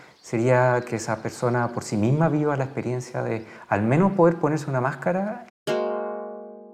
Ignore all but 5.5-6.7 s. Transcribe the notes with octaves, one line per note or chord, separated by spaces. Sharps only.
G#3 A#3 F#4 C5